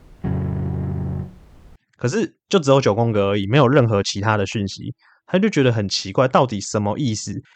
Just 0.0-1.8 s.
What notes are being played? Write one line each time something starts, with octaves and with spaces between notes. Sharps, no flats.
F2 A2 C#3 F#3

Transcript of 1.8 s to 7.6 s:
可是就只有九宫格而已，没有任何其他的讯息。他就觉得很奇怪，到底什么意思？